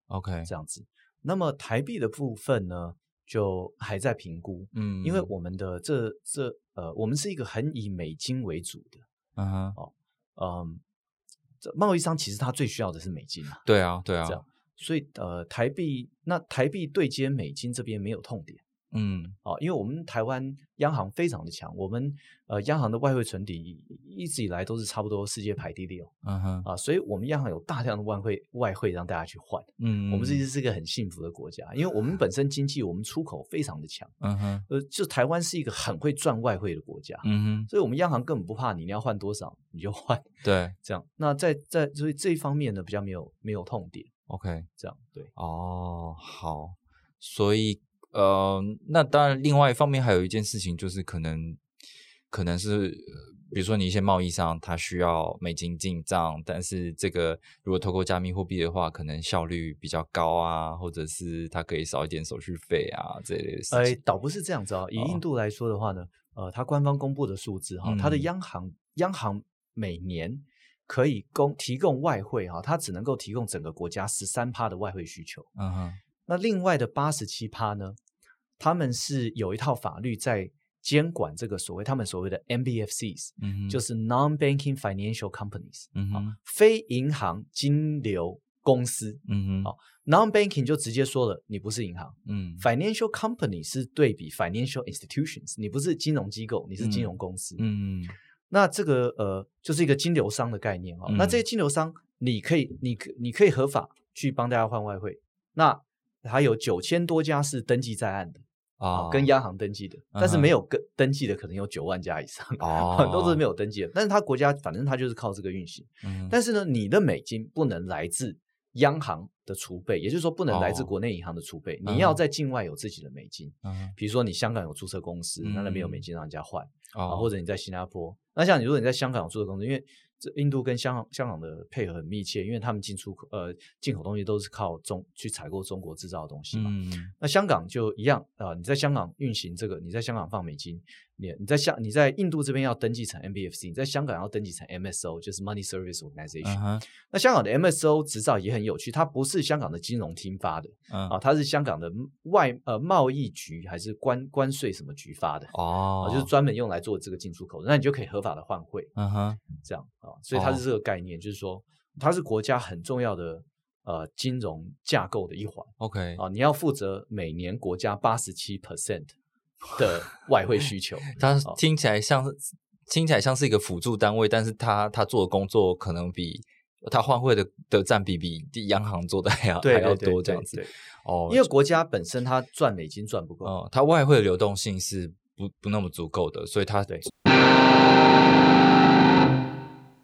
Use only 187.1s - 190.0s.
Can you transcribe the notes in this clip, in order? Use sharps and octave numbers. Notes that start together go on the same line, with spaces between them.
C3 D#3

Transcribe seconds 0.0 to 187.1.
OK，这样子。那么台币的部分呢，就还在评估，嗯因为我们的这这呃，我们是一个很以美金为主的，嗯哼，嗯，这贸易商其实他最需要的是美金啊，对啊，对啊。这，样，所以呃，台币那台币对接美金这边没有痛点。嗯。啊，因为我们台湾央行非常的强，我们呃央行的外汇存底一直以来都是差不多世界排第六嗯哼，啊，所以我们央行有大量的外汇外汇让大家去换，嗯，我们其实是一个很幸福的国家，因为我们本身经济我们出口非常的强，嗯哼，呃，就台湾是一个很会赚外汇的国家，嗯哼，所以我们央行根本不怕你，你要换多少你就换，对。这样。那在在所以这一方面呢，比较没有没有痛点，，OK，这样对。哦，好，所以呃，那当然，另外一方面还有一件事情就是可能可能是。呃比如说，你一些贸易商他需要美金进账，但是这个如果透过加密货币的话，可能效率比较高啊，或者是它可以少一点手续费啊这类的事呃情。，倒不是这样子哦。以印度来说的话呢，呃，它官方公布的数字哈，它的嗯央行央行每年可以供提供外汇哈，它只能够提供整个国家十三趴的外汇需求。嗯哼，那另外的八十七趴呢，他们是有一套法律在 监管这个所谓他们所谓的 NBFCs，嗯，就是 non-banking financial companies，啊嗯哼，非银行金流公司。嗯哼，好 non-banking 就直接说了，你不是银行。嗯 financial company 是对比 financial institutions，你不是金融机构，你是金融公司。嗯那这个呃，就是一个金流商的概念哦。嗯那这些金流商，你可以，你可你可以合法去帮大家换外汇。那还有九千多家是登记在案的啊，跟央行登记的，但是没有跟登记的可能有九万家以上，哦很多都是没有登记的。但是它国家反正它就是靠这个运行。嗯但是呢，你的美金不能来自央行的储备，也就是说不能来自哦国内银行的储备，嗯你要在境外有自己的美金。嗯比如说你香港有注册公司，那那边有美嗯金让人家换。哦啊，或者你在新加坡，那像你如果你在香港有注册公司，因为这印度跟香港香港的配合很密切，因为他们进出口呃进口东西都是靠中去采购中国制造的东西嘛。嗯那香港就一样啊、呃你在香港运行这个，你在香港放美金，你你在香你在印度这边要登记成 NBFC，你在香港要登记成 MSO，就是 Money Service Organization。那香港的 MSO 执照也很有趣，它不是香港的金融厅发的嗯。啊，它是香港的外呃贸易局还是关关税什么局发的。哦。啊，就是专门用来做这个进出口的，那你就可以合法的换汇，嗯哼。这样啊，所以它哦。是这个概念，就是说它是国家很重要的呃金融架构的一环。OK 啊，你要负责每年国家八十七 percent 的外汇需求， 它哦。听起来像是听起来像是一个辅助单位，但是它它做的工作可能比它换汇的的占比比央行做的还要还要多这样子。哦，因为国家本身它赚美金赚不够，哦，它外汇的流动性是不不那么足够的，所以它对。